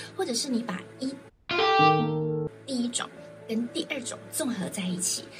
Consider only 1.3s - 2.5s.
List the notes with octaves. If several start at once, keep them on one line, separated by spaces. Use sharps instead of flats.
F4
G4 A4
D#3
A#3